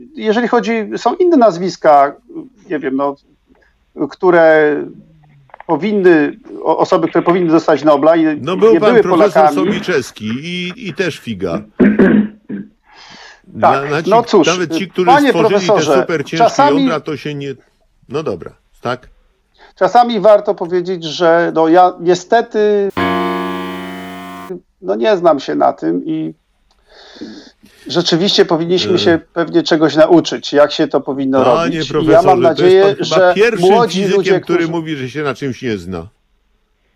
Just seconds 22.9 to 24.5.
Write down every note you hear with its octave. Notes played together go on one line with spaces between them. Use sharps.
F#2 F4 G#6 C#7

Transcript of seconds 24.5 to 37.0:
no nie znam się na tym i rzeczywiście powinniśmy się pewnie czegoś nauczyć, jak się to powinno Panie robić. I profesorze, ja mam to nadzieję, jest pan chyba że pierwszym młodzi fizykiem, ludzie, który którzy... mówi, że się na czymś nie zna.